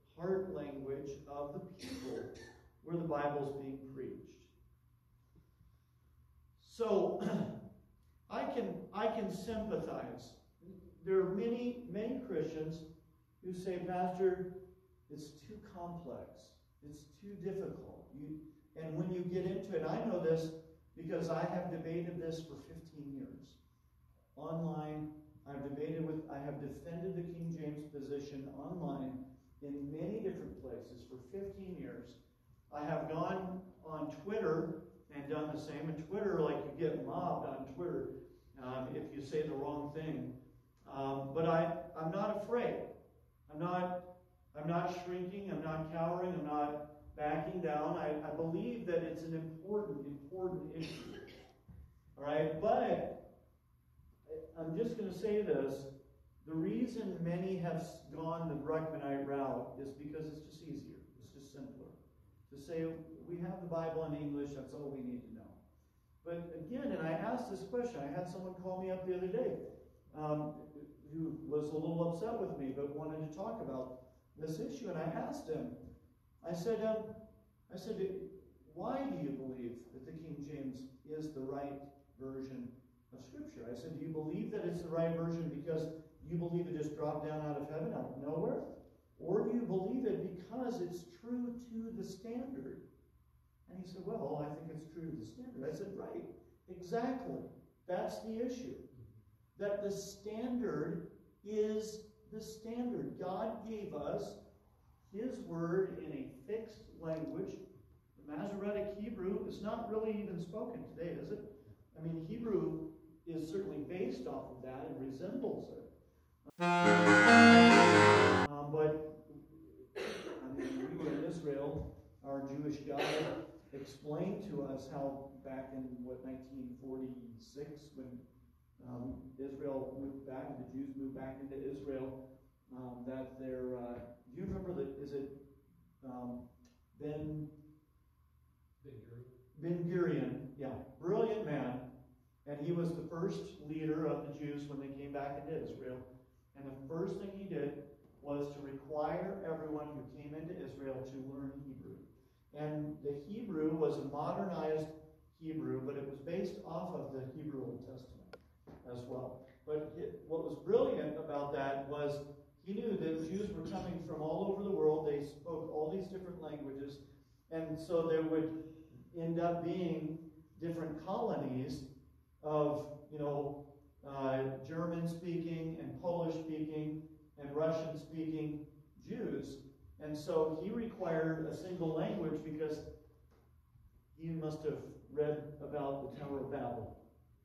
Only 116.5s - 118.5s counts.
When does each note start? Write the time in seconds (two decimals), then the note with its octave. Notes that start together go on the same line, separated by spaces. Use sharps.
116.61 F3
116.83 G#2
117.04 G#2
117.26 A#3
117.48 F3
117.70 G#2
117.92 D#3
118.14 F#2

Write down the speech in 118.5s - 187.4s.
Um, but I mean, we were in Israel. Our Jewish guide explained to us how back in what 1946, when um, Israel moved back, the Jews moved back into Israel, um, that their uh, do you remember that? Is it um, Ben Ben Gurion? Yeah, brilliant man, and he was the first leader of the Jews when they came back into Israel. And the first thing he did was to require everyone who came into Israel to learn Hebrew. And the Hebrew was a modernized Hebrew, but it was based off of the Hebrew Old Testament as well. But it, what was brilliant about that was he knew that Jews were coming from all over the world. They spoke all these different languages. And so there would end up being different colonies of, you know, uh, German speaking and Polish speaking and Russian speaking Jews. And so he required a single language because he must have read about the Tower of Babel,